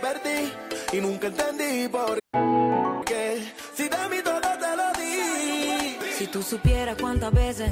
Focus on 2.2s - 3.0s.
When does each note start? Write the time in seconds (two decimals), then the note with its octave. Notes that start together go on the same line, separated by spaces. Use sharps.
2.34 B2 A3 E4 B4 G#5
2.72 F#3 C#4 F#4 A5
2.85 C#6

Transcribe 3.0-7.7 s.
qué. Si de mí todo te lo di. Si tú supieras cuántas veces